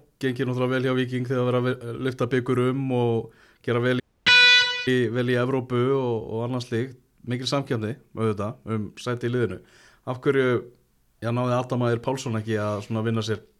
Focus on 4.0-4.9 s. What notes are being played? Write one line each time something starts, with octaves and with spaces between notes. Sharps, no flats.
B4